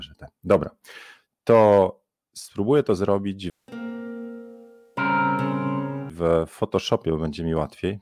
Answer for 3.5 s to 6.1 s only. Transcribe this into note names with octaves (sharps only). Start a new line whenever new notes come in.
A#3 C4
C#3 G3 C4 A#4
C#3